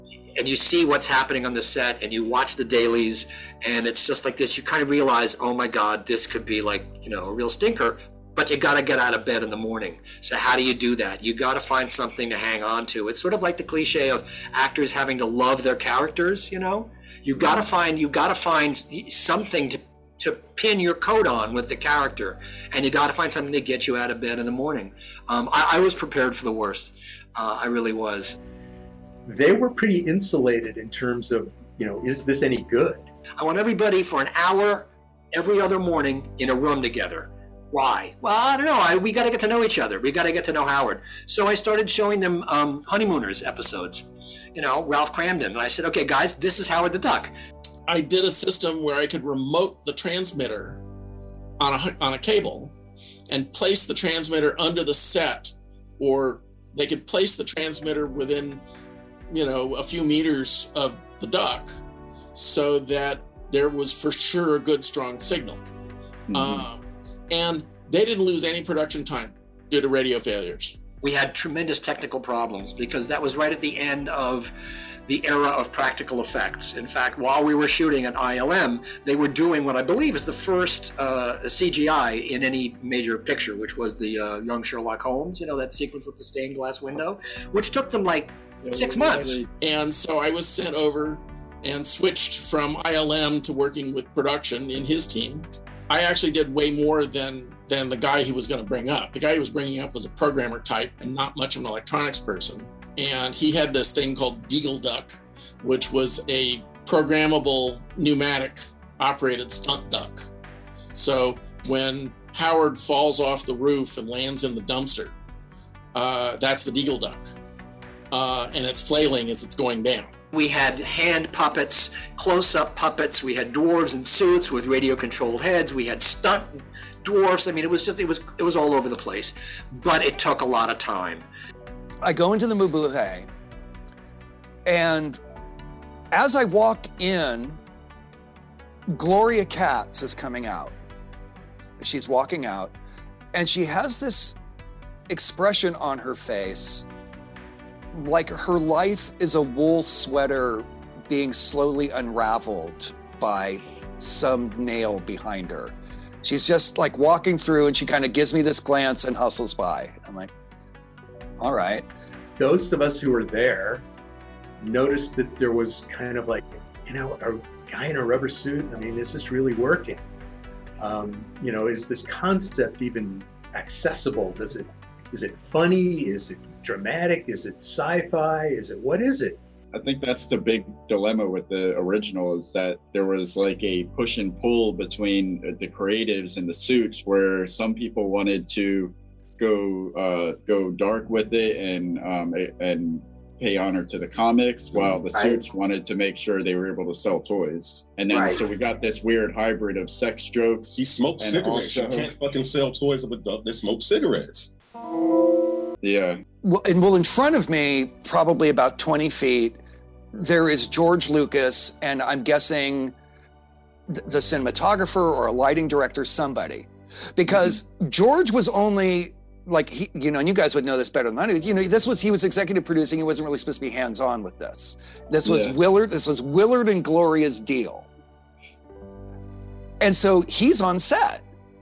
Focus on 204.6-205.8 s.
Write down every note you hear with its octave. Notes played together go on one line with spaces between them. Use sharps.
A#3
E4
E3
F3
E4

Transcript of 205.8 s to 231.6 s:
Yeah, Well, and well, in front of me, probably about 20 feet, there is George Lucas, and I'm guessing th- the cinematographer or a lighting director, somebody. Because mm-hmm. George was only like he, you know, and you guys would know this better than I do. You know, this was he was executive producing. He wasn't really supposed to be hands on with this. This was Yeah. Willard. This was Willard and Gloria's deal. And so he's on set,